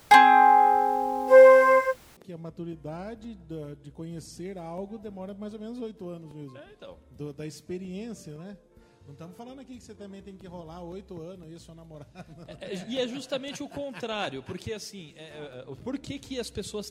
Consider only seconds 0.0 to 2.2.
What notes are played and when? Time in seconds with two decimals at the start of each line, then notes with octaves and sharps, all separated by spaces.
0.11 C4 G#4
1.28 C5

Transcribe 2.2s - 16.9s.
Que a maturidade da- de conhecer algo demora mais ou menos oito anos mesmo. É, então. Do- da experiência, né? Não estamos falando aqui que você também tem que rolar oito anos aí, seu namorado. É, e é justamente o contrário, porque assim, é, é, por que, que as pessoas